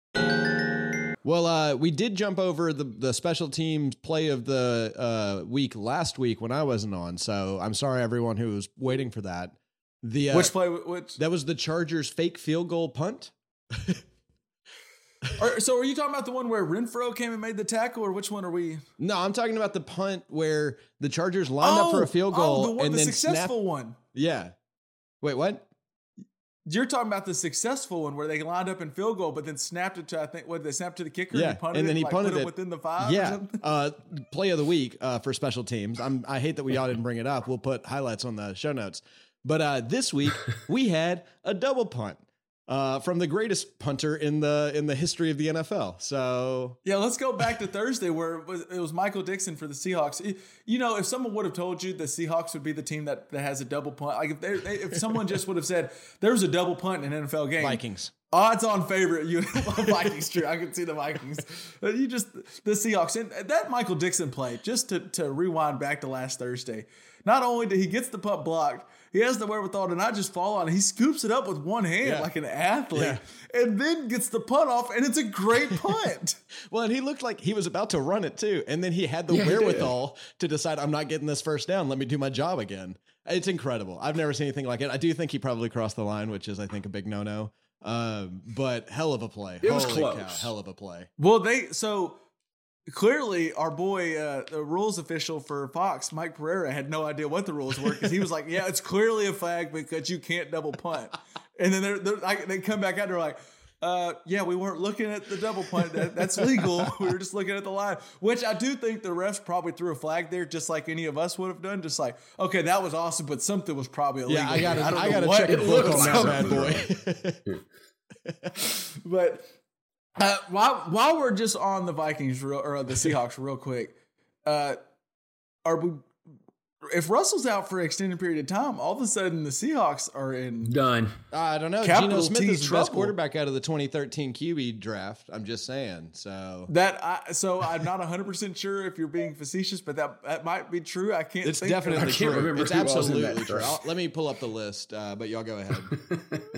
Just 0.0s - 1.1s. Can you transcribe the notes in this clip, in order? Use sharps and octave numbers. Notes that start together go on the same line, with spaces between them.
D#2 C#3 F3 A#3 C#4 F#6
G6
A6
A#6
C7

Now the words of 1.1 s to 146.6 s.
well, uh, we did jump over the the special teams play of the uh, week last week when I wasn't on. So I'm sorry everyone who was waiting for that. The uh, Which play? Which? that was the Chargers fake field goal punt. Or, so, are you talking about the one where Renfro came and made the tackle, or which one are we? No, I'm talking about the punt where the Chargers lined up for a field goal oh, the one, and the then successful snapped. one. Yeah. Wait, what? You're talking about the successful one where they lined up in field goal, but then snapped it to I think what they snapped to the kicker. Yeah, and, punted and then it, he like, punted put it. within the five. Yeah. something? Uh, play of the week uh, for special teams. I'm, I hate that we all didn't bring it up. We'll put highlights on the show notes. But uh, this week we had a double punt uh, from the greatest punter in the in the history of the NFL. So Yeah, let's go back to Thursday where it was, it was Michael Dickson for the Seahawks. You know, if someone would have told you the Seahawks would be the team that, that has a double punt, like if they, if someone just would have said there's a double punt in an NFL game, Vikings. Odds on favorite you Vikings. True, I can see the Vikings. Uh, you just the Seahawks and that Michael Dickson play. Just to to rewind back to last Thursday. Not only did he gets the punt blocked, he has the wherewithal to not just fall on it. He scoops it up with one hand Yeah. like an athlete, Yeah. and then gets the punt off, and it's a great punt. Well, and he looked like he was about to run it too, and then he had the Yeah, wherewithal to decide I'm not getting this first down. Let me do my job again. It's incredible. I've never seen anything like it. I do think he probably crossed the line, which is I think a big no no. Um, but hell of a play. It was close. Cow, hell of a play. Well, they so clearly our boy, uh, the rules official for Fox, Mike Pereira, had no idea what the rules were because he was like, "Yeah, it's clearly a flag because you can't double punt." And then they're, they're like, they come back out, they're like. Uh, yeah, we weren't looking at the double punt. That, that's legal. we were just looking at the line, which I do think the refs probably threw a flag there, just like any of us would have done. Just like, okay, that was awesome, but something was probably illegal. Yeah, I got to don't I got to check it a book on that bad boy. but uh, while while we're just on the Vikings real, or the Seahawks real quick, uh, are we? If Russell's out for an extended period of time, all of a sudden the Seahawks are in. Done. I don't know. Capital Geno Smith T is the best quarterback out of the 2013 QB draft. I'm just saying. So That I so I'm not 100 percent sure if you're being facetious, but that that might be true. I can't. it's think of- definitely I can't true. remember It's who was in absolutely that true. I'll- let me pull up the list, uh, but y'all go ahead.